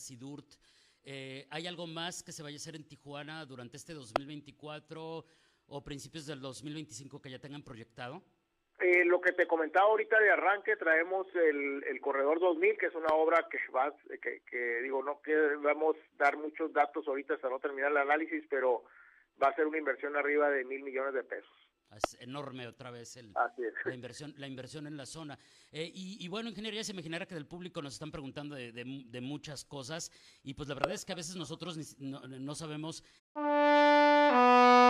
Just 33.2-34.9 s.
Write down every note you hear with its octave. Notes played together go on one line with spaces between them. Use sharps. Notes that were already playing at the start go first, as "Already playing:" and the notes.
D4
B3